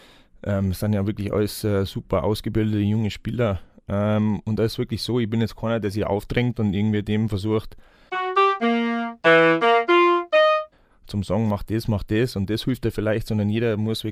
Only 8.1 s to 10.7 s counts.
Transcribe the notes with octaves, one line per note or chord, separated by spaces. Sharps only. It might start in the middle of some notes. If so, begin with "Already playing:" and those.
F#4
G4
A#3
E3
A#3
F4
D#5